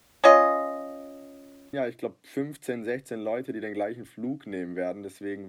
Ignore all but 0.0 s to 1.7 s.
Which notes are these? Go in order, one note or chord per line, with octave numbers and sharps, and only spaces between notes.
C#4 F4 D#5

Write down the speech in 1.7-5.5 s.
ja, ich glaube, 15, 16 Leute, die den gleichen Flug nehmen werden. Deswegen